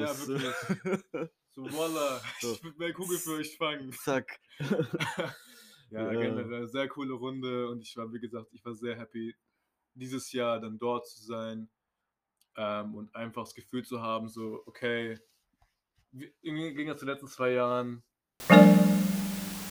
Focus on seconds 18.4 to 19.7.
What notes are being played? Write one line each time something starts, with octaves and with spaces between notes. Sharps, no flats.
F3 G3 A3 D4 A#4 D5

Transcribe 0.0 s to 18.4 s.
ja, wirklich. So, voila, So. ich würde mehr Kugel für euch fangen. Zack. Ja, Ja. generell eine sehr coole Runde und ich war, wie gesagt, ich war sehr happy, dieses Jahr dann dort zu sein ähm, und einfach das Gefühl zu haben, so, okay, wie, irgendwie ging das zu den letzten zwei Jahren,